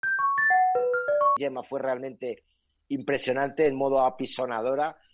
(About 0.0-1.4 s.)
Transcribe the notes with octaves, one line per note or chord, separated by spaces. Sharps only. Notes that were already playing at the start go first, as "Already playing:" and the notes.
G6
C#6
A6
F#5
B4
F6
D5
C#6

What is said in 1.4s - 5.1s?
Gemma fue realmente impresionante en modo apisonadora.